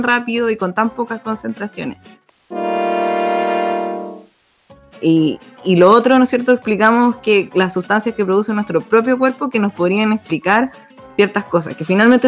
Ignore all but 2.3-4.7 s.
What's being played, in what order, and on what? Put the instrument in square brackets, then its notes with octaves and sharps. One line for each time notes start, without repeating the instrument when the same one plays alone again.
[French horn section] G3 A3 A#3 D#4 F4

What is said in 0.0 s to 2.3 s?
rápido y con tan pocas concentraciones.